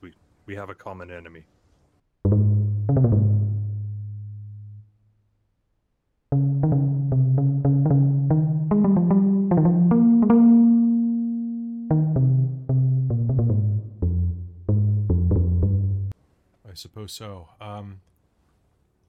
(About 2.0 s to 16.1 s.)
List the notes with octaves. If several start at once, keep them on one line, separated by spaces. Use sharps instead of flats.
G2
G#2
C#3
C3
A#2
G#2
C#3
D#3
C#3
C3
C#3
C#3
D#3
C#3
D#3
G#3
G3
F3
G3
F3
D#3
F3
A#3
G#3
A#3
D#3
C3
C3
A#2
C3
A#2
G#2
F2
G#2
F2
G2
F2
G2